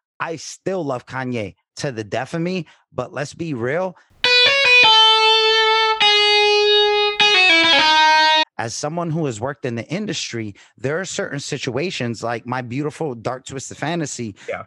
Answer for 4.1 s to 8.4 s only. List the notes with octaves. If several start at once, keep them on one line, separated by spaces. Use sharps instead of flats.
B4
C#5
B4
A4
G#4
G#4
F#4
E4
E4
C#4
D#4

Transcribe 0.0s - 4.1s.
I still love Kanye to the death of me, but let's be real.